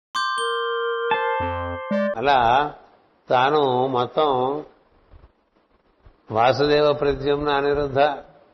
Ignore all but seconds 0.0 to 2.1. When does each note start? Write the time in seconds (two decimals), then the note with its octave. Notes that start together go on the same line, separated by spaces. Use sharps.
0.15 C6 D6 G6
0.38 A#4 G7
1.11 C5 A5
1.40 F2
1.91 G#3 D5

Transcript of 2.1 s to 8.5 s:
అలా తాను మొత్తం వాసుదేవ ప్రద్యుమ్న అనిరుద్ధ